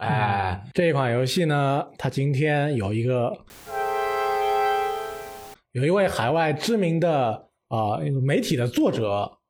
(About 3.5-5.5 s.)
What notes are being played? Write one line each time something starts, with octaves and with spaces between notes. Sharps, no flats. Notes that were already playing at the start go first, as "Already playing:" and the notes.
G#4 A4 C5 E5 G5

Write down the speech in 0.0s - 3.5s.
哎，这一款游戏呢，它今天有一个